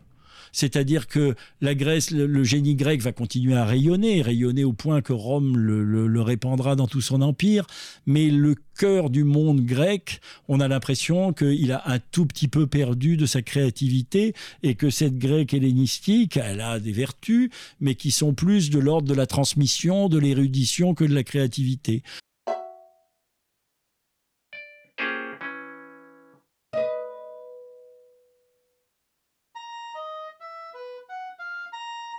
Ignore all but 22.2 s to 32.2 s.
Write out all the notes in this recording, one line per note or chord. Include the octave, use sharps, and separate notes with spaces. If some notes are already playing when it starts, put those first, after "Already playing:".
F#4 E5
D5
A#3 C#4 F4 G4 G#4 C5
E3 C#4
B4 D#5
A#5
D#5
E5
B4
F#5
F5
A#5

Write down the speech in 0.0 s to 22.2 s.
C'est-à-dire que la Grèce, le, génie grec va continuer à rayonner, rayonner au point que Rome le, le répandra dans tout son empire, mais le cœur du monde grec, on a l'impression qu'il a un tout petit peu perdu de sa créativité et que cette grecque hellénistique, elle a des vertus, mais qui sont plus de l'ordre de la transmission, de l'érudition que de la créativité.